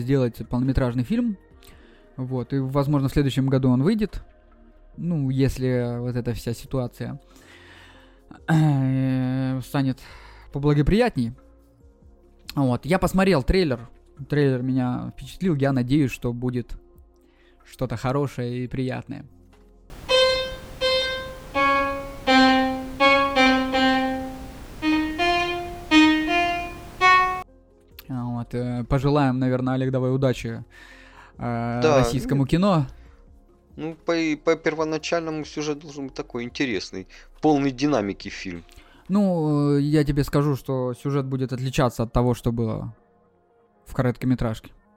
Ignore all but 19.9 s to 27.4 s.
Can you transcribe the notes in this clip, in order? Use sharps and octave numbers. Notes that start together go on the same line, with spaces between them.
C5
C5
C#4
C4
C#4
C4
C4
D#4
F4
D#4
F4
F#4